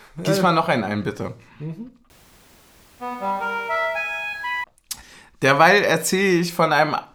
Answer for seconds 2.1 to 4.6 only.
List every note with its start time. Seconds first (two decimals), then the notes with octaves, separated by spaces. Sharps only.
3.01 B3
3.21 G3
3.41 A#4
3.69 E5
3.95 G#5
4.44 B5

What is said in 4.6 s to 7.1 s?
Derweil erzähle ich von einem